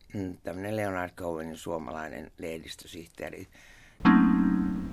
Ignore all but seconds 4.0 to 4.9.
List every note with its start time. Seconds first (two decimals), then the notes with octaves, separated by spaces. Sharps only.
4.05 F#3 A3 A#3 C4 C#4 D#4